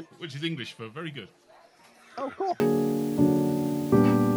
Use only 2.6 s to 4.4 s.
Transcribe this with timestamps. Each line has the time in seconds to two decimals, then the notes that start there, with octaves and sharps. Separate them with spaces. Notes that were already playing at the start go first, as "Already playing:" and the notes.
Already playing: D3 F#3 A#3 D4 G#4
3.18 D3 F#3 A#3 D4
3.92 A#2 G3 B3 D4 G4